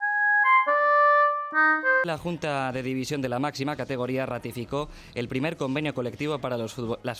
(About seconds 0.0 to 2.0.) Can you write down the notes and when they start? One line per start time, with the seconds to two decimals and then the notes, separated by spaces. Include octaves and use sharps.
0.02 G#5
0.44 C6
0.68 D5
1.55 D#4
1.84 C5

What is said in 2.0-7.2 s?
la Junta de División de la máxima categoría ratificó el primer convenio colectivo para los las